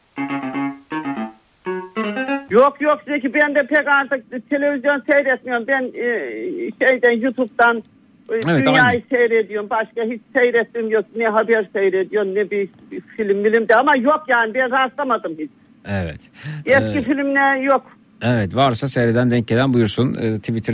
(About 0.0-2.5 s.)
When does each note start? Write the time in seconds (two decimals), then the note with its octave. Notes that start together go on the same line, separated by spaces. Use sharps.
0.18 C#3
0.30 C#3
0.43 C3
0.54 C#3
0.92 D#3
1.05 C#3
1.17 A2
1.66 F#3
1.97 A3
2.04 G#3
2.16 C4
2.28 C#4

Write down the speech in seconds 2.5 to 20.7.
Yok yok Zeki ben de pek artık televizyon seyretmiyorum. Ben e, şeyden YouTube'dan e, Evet, dünyayı aynen. seyrediyorum. Başka hiç seyrettim yok. Ne haber seyrediyorum ne bir, film film de ama yok yani ben rastlamadım hiç. Evet. Eski Ee, filmler yok. Evet varsa seyreden denk gelen buyursun. Ee, Twitter,